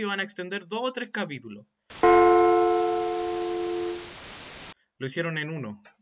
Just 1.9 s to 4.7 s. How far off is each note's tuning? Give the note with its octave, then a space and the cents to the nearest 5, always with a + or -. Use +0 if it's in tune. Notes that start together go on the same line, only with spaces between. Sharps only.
F4 +0 A4 +0 F#5 -45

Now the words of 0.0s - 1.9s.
iban a extender dos o tres capítulos.